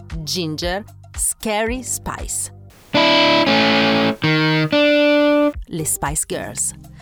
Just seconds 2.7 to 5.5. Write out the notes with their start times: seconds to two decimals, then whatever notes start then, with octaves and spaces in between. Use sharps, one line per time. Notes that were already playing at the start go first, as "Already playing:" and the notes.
2.95 D4 E4
3.47 A3 C#4
4.24 D#3
4.73 D4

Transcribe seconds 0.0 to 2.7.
ginger, scary spice.